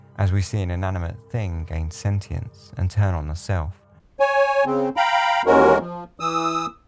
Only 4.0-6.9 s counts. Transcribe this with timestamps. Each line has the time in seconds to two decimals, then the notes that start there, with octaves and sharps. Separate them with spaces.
4.20 C#5 G#5
4.65 C#3 C4
4.96 F5 G5 A#5 B5
5.46 D#2 E3 G#3 C#4 F#4 A#4
5.80 F3
6.20 E3 D#6 E6